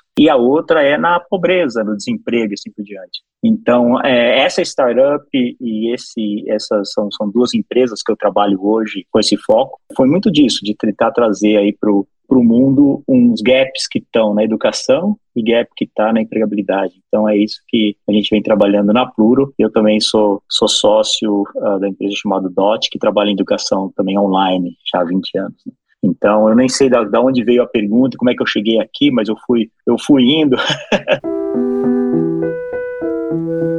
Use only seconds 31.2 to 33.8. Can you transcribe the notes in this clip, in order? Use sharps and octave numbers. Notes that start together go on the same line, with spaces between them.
E4 G4
B3
B3
E3
B4
B4
E4 A#4
E3
B4
E3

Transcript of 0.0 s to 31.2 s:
E a outra é na pobreza, no desemprego e assim por diante. Então, é, essa startup e esse, essas são, são duas empresas que eu trabalho hoje com esse foco. Foi muito disso, de tentar trazer aí para o para o mundo uns gaps que estão na educação e gap que está na empregabilidade. Então é isso que a gente vem trabalhando na Pluro. Eu também sou, sou sócio uh, da empresa chamada DOT, que trabalha em educação também online já há 20 anos. Né? Então, eu nem sei da, da, onde veio a pergunta, como é que eu cheguei aqui, mas eu fui, eu fui indo.